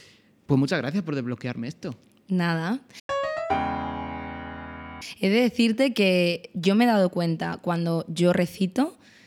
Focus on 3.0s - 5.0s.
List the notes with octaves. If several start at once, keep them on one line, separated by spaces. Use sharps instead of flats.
C#5
D#5
E5
E2 C#3 G#3 G5